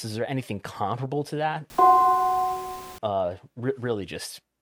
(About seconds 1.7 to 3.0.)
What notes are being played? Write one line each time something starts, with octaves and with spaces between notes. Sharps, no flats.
F#4 F#5 C6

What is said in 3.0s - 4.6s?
Uh, re- really, just